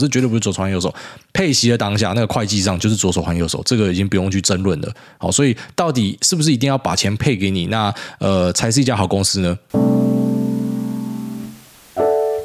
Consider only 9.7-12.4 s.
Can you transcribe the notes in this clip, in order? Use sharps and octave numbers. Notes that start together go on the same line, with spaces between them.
C3 G3 A3 D4
A4 D5 E5 F#5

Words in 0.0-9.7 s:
这绝对不是左手换右手。佩奇的当下，那个会计上就是左手换右手，这个已经不用去争论了。好，所以到底是不是一定要把钱配给你，那呃才是一家好公司呢？